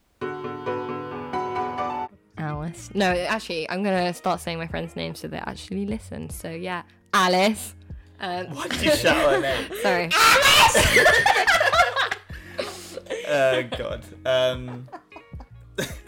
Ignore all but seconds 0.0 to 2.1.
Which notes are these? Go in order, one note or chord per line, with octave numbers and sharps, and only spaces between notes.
D3 F#4
D3
D3 F#4 B4
D3
E2
F#3 F#5 B5
E2 F#5 B5
E2 D5 F#5
A5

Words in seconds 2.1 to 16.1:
Alice. No, actually, I'm gonna start saying my friends' names so they actually listen. So yeah, Alice. Um, Why did you shout her name? sorry. Alice. Oh God. Um,